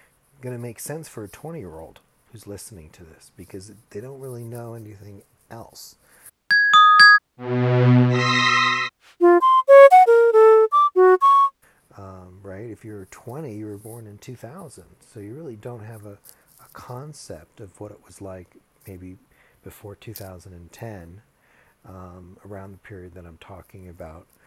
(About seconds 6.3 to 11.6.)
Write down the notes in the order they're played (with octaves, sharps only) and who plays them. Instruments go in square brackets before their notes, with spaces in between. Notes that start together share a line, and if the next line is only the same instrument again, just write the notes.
[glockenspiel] G#6
D#6
G#6
[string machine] B2
C6 D#6 E6 A#6 B6
[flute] F4
C6
C#5
F#5
A#4
A4
D6
F#4
C#6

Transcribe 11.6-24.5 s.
Um, right? If you're 20, you were born in 2000, so you really don't have a, a concept of what it was like maybe before 2010, um, around the period that I'm talking about